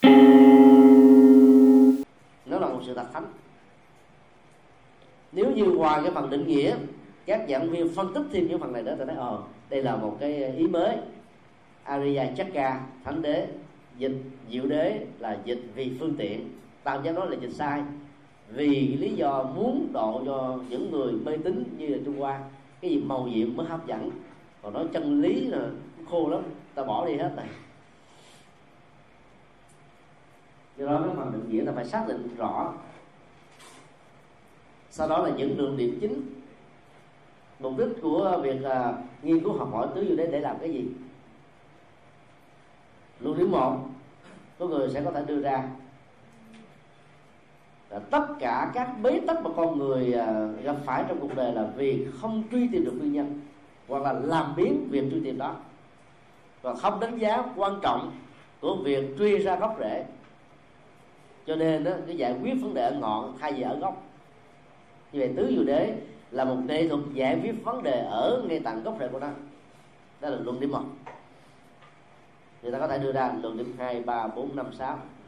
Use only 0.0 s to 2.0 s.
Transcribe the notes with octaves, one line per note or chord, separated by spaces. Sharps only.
C4 C#4 G#4